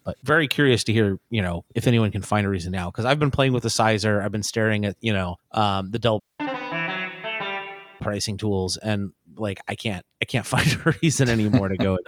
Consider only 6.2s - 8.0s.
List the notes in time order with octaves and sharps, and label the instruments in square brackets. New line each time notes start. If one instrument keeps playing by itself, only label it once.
[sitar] D4
C4
B3
E3
F#3
A3
G3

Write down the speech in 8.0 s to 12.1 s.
pricing tools, and like I can't, I can't find a reason anymore to go with